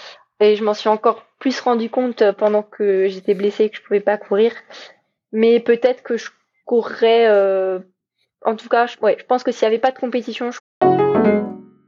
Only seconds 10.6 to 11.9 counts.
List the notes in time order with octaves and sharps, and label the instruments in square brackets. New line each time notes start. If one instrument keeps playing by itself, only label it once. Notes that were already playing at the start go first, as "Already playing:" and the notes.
[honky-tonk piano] C#3 F#3 C#4 E4 [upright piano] F#4
[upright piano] G#4
[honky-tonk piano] F#3 B3 D4 [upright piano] A3
[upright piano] G#3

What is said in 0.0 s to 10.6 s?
Et je m'en suis encore plus rendu compte euh, pendant que j'étais blessée et que je pouvais pas courir. Mais peut-être que je courrais. Euh, en tout cas, je, ouais, je pense que s'il n'y avait pas de compétition, je